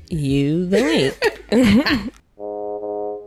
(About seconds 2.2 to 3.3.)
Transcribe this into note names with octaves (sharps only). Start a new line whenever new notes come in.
G#2
G#2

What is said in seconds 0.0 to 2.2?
you the link.